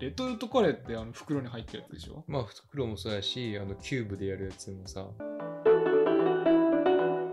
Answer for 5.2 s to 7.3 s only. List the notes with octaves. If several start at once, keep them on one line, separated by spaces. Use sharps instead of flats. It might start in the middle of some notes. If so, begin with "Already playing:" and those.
Already playing: A3 D4
E3
E3 F#4 A4
F#4 A4
D4
E4 G4
E3
F#4
E3 E4
D4
F#4
E3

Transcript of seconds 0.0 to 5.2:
レトルトカレーってあの袋に入ってるやつでしょ？まあ袋もそうやしあのキューブでやるやつもさ。